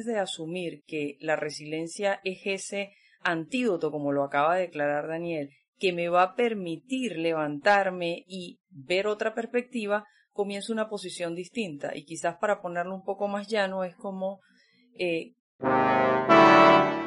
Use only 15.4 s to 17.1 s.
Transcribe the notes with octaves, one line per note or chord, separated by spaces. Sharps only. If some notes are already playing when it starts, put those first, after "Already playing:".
D#2 G#2 C3
F#2 D3 G3 A3 E4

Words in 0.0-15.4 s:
de asumir que la resiliencia es ese antídoto, como lo acaba de declarar Daniel, que me va a permitir levantarme y ver otra perspectiva, comienzo una posición distinta. Y quizás para ponerlo un poco más llano es como, eh,